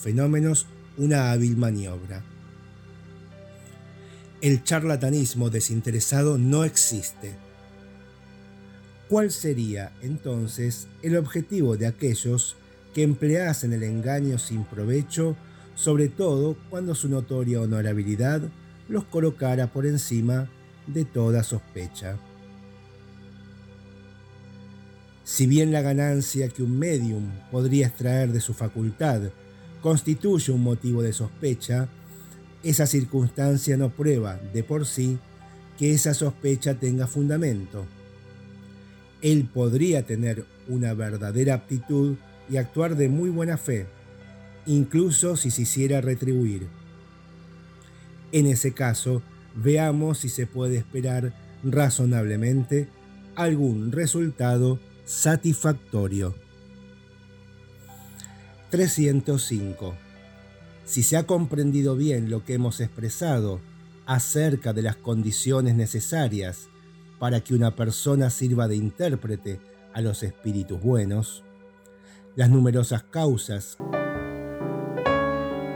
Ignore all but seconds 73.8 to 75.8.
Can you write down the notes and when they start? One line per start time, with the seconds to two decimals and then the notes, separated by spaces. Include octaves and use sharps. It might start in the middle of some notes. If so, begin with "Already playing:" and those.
Already playing: C#3 E3 G3
73.93 D4 D5
74.15 C#2
74.60 C#3 E3 G3
74.97 B4
75.05 D2 C#4 C#5
75.51 D3 G3